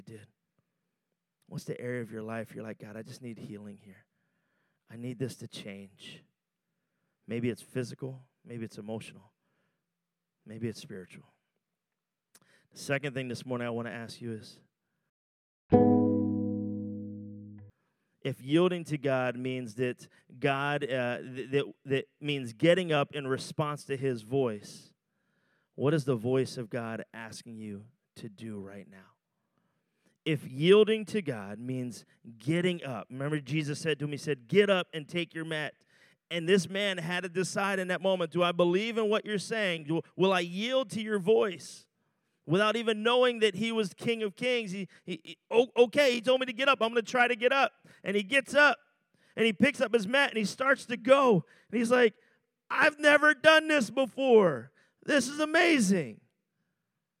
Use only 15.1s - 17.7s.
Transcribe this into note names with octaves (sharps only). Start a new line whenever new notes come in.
G#2 G#3 B3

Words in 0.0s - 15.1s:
did. What's the area of your life you're like, God, I just need healing here. I need this to change. Maybe it's physical, maybe it's emotional, maybe it's spiritual. The second thing this morning I want to ask you is